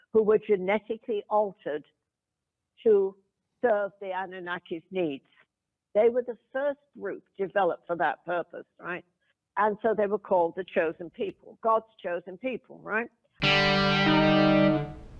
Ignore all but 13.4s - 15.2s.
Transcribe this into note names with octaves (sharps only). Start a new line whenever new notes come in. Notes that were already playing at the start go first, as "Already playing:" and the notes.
D3 G3
D#4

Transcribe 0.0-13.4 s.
who were genetically altered to serve the Anunnaki's needs. They were the first group developed for that purpose, right? And so they were called the chosen people, God's chosen people, right?